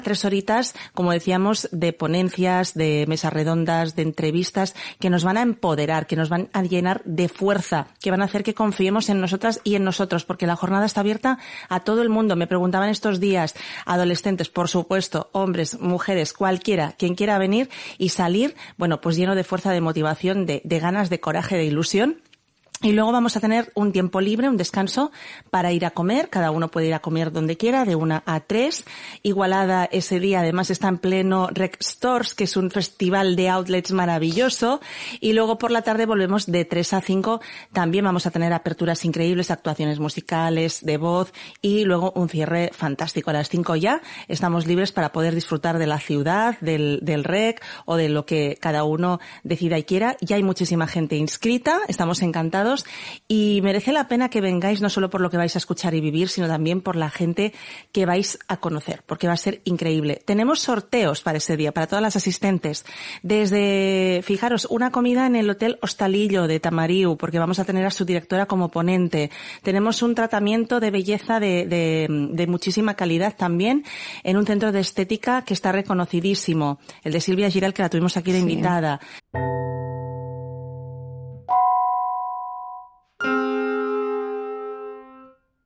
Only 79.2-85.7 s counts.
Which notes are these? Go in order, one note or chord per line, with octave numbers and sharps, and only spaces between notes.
F#2 C3 B4 E5 A5 A#6
F#5 B5 C6
C4 G#4 F6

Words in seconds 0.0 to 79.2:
tres horitas, como decíamos, de ponencias, de mesas redondas, de entrevistas que nos van a empoderar, que nos van a llenar de fuerza, que van a hacer que confiemos en nosotras y en nosotros, porque la jornada está abierta a todo el mundo. Me preguntaban estos días, adolescentes, por supuesto, hombres, mujeres, cualquiera, quien quiera venir y salir, bueno, pues lleno de fuerza, de motivación, de, ganas, de coraje, de ilusión y luego vamos a tener un tiempo libre, un descanso para ir a comer. Cada uno puede ir a comer donde quiera, de una a tres. Igualada ese día además está en pleno Rec Stores, que es un festival de outlets maravilloso. Y luego por la tarde volvemos de tres a cinco. También vamos a tener aperturas increíbles, actuaciones musicales, de voz y luego un cierre fantástico. A las cinco ya estamos libres para poder disfrutar de la ciudad, del, del Rec o de lo que cada uno decida y quiera. Ya hay muchísima gente inscrita. Estamos encantados y merece la pena que vengáis no solo por lo que vais a escuchar y vivir, sino también por la gente que vais a conocer, porque va a ser increíble. Tenemos sorteos para ese día, para todas las asistentes. Desde, fijaros, una comida en el Hotel Hostalillo de Tamariu, porque vamos a tener a su directora como ponente. Tenemos un tratamiento de belleza de, de, de muchísima calidad también en un centro de estética que está reconocidísimo, el de Silvia Giral, que la tuvimos aquí de invitada.